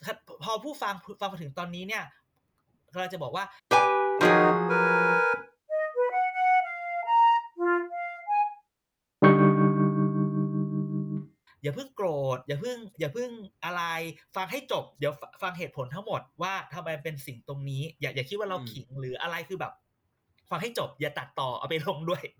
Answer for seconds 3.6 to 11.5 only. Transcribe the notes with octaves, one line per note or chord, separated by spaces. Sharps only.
G4 B4 G#5
D#3 F3 F#3 D#4 F#4 G#4
A#4 B4 G#5
D#5
B4
F#5
F#5
F5
A#5
F4
F5
G#5
D3 G3 D#4 C#6 G6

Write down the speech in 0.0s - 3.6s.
พอผู้ฟังฟังมาถึงตอนนี้เนี่ยเราจะบอกว่า